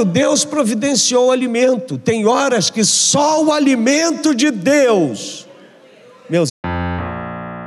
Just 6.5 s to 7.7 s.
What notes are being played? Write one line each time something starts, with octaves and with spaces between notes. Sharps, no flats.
F2
A#1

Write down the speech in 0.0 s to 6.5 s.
Deus providenciou o alimento. Tem horas que só o alimento de Deus, meus